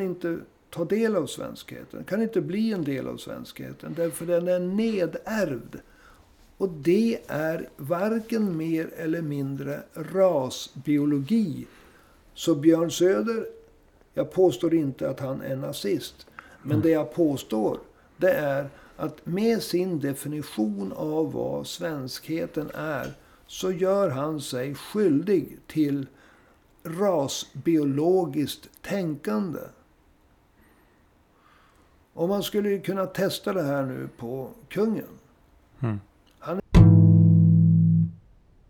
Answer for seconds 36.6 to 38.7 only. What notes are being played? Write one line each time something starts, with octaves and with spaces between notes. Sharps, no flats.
G#2 E3